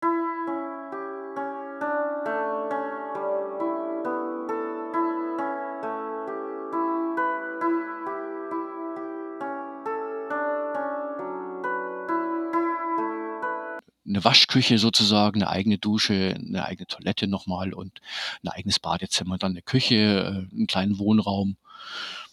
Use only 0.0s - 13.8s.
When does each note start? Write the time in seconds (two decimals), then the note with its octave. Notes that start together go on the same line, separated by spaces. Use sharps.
0.02 E4
0.47 C#4
0.92 G4
1.36 C#4
1.81 D4
2.26 A3
2.71 C#4
3.15 G3
3.60 E4
4.05 B3
4.49 A4
4.94 E4
5.38 C#4
5.83 A3
6.27 G4
6.73 E4
7.17 B4
7.61 E4
8.06 G4
8.51 E4
8.96 G4
9.41 C#4
9.86 A4
10.30 D4
10.74 C#4
11.19 F#3
11.64 B4
12.08 E4
12.53 E4
12.98 A3
13.42 B4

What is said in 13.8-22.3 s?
eine Waschküche sozusagen, eine eigene Dusche, eine eigene Toilette nochmal und ein eigenes Badezimmer, dann eine Küche, äh, einen kleinen Wohnraum.